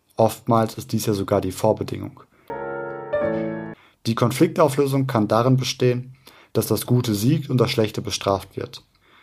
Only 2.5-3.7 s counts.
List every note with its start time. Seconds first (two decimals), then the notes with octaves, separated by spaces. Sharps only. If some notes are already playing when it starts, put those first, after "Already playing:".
Already playing: C#2 C#3 A4 A#4 C#5
3.13 D5
3.20 A2 E3 A3 C#5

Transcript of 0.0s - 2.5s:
Oftmals ist dies ja sogar die Vorbedingung.